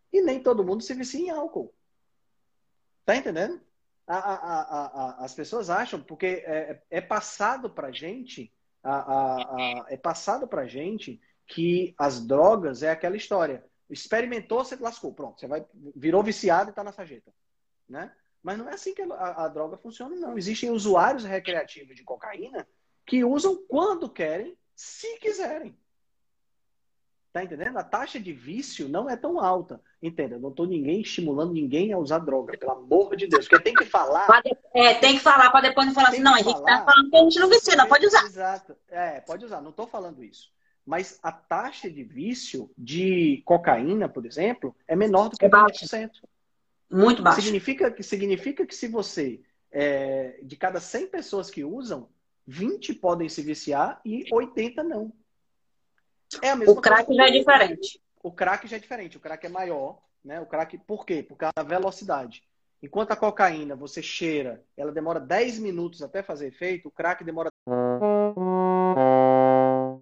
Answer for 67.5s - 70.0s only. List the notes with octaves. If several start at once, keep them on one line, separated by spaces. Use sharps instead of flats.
B2
G#3
F#3
C3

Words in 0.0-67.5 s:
E nem todo mundo se vicia em álcool. Tá entendendo? A, a, a, as pessoas acham, porque é, é passado pra gente, é passado pra gente que as drogas é aquela história. Experimentou, você lascou. Pronto, você vai, virou viciado e tá na sarjeta. Né? Mas não é assim que a, a, droga funciona, não. Existem usuários recreativos de cocaína que usam quando querem, se quiserem. Tá entendendo? A taxa de vício não é tão alta. Entenda, eu não estou ninguém estimulando ninguém a usar droga, pelo amor de Deus. Porque tem que falar. É, tem que falar para depois não falar assim, não, a gente tá falando que a gente não vicia, não, pode usar. Exato. É, pode usar, não estou falando isso. Mas a taxa de vício de cocaína, por exemplo, é menor do que é 20%. Muito baixo. Significa que, significa que se você, é, de cada 100 pessoas que usam, 20 podem se viciar e 80 não. É a mesma o crack já é diferente. O crack já é diferente. O crack é maior. Né? O crack, por quê? Por causa da velocidade. Enquanto a cocaína você cheira, ela demora 10 minutos até fazer efeito, o crack demora